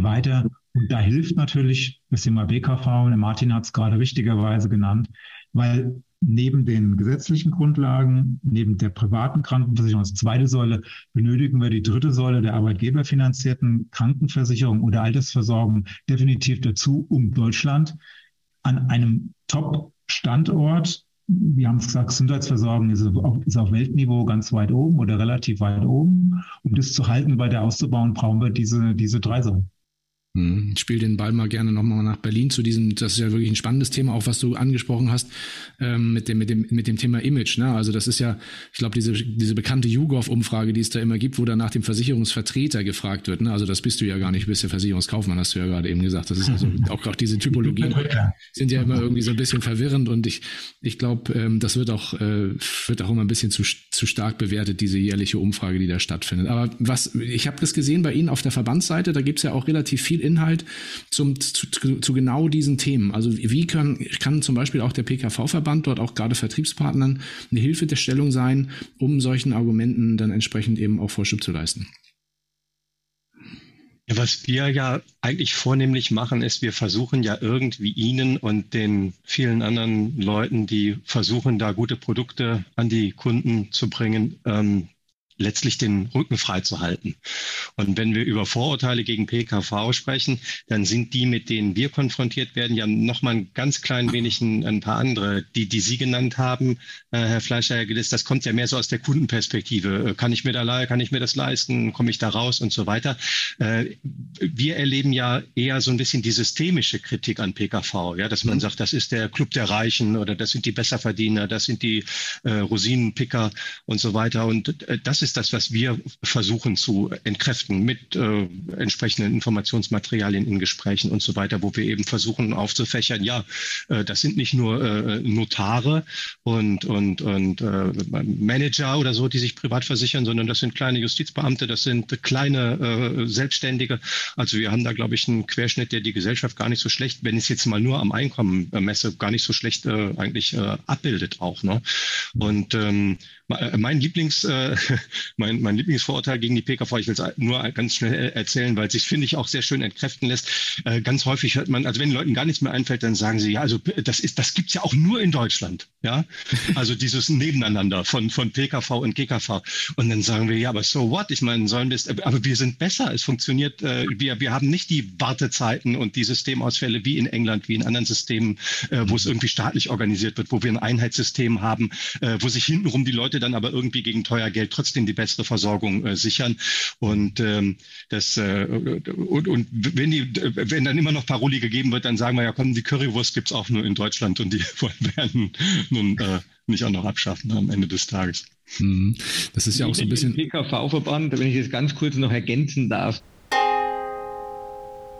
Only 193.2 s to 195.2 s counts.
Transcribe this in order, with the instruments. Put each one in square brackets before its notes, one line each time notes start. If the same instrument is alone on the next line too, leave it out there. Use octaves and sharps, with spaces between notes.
[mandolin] C4 G#4 D#5